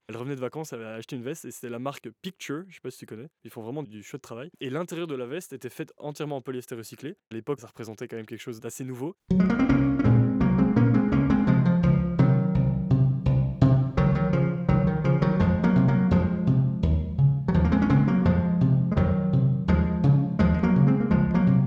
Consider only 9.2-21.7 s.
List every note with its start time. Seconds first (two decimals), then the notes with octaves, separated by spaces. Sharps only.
9.31 F#3
9.40 G#3
9.50 A#3
9.59 C4
9.69 C2 A#3 C#4
9.99 C#4
10.04 A#2 G#3 C4
10.40 C2 F#3 A#3
10.58 G#3 C4
10.76 A#2 A#3 C#4
10.94 G#3 C4
11.12 C#2 A#3 C#4
11.30 G#3 C4
11.47 C3 F3 G#3
11.65 F3
11.83 C#2 F3
12.19 C3 D#3 F#3
12.55 C2
12.90 C3
13.26 C2
13.61 C3
13.97 C#2 D#3 F#3
14.15 D#3 F#3
14.33 C#3 F3
14.69 C#2 D#3 F#3
14.87 D#3
15.04 C#3 F3
15.22 D#3 F#3
15.40 F2 F3 G#3
15.63 F#3 A#3
15.76 C3
15.88 F#3 A#3
16.11 F2 F3 G#3
16.47 C3
16.83 D#2
17.18 C#3
17.48 F#3
17.54 D#2 F3
17.64 A#3
17.72 G#3 C4
17.82 C#4
17.90 C#3 G#3 C4
18.07 F#3 A#3
18.25 F2 F3 G#3
18.61 C3
18.92 G#3
18.97 F2 D#3 F#3
19.33 C3
19.68 D#2 F3 G#3
20.04 C#3
20.39 D#2 F3 G#3
20.54 G#3
20.63 F#3 A#3
20.76 C#3
20.87 G#3 C4
21.00 A#3
21.11 C#2 F3 G#3
21.34 F#3 A#3
21.47 C3